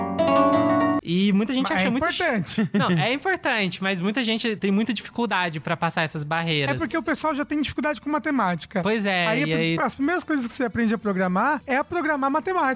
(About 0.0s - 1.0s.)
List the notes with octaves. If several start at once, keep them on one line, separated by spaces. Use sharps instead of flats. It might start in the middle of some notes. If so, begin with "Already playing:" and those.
Already playing: F#2 G3 A#3
E4
C#4
D4
A#2 A#3 E4
F#4
A#4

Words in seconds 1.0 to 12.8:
E muita gente mas acha é muito. É importante. Não, é importante, mas muita gente tem muita dificuldade para passar essas barreiras. É porque o pessoal já tem dificuldade com matemática. Pois é. Aí, aí... as primeiras coisas que você aprende a programar é a programar matemática.